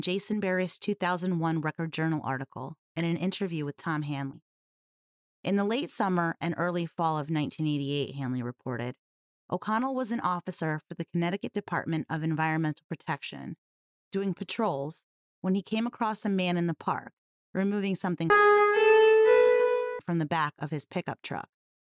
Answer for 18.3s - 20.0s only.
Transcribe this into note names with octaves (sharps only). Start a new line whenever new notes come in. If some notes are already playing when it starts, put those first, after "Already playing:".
Already playing: G#4
A4
B4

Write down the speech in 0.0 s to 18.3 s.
Jason Barry's 2001 Record Journal article in an interview with Tom Hanley. In the late summer and early fall of 1988, Hanley reported, O'Connell was an officer for the Connecticut Department of Environmental Protection, doing patrols when he came across a man in the park, removing something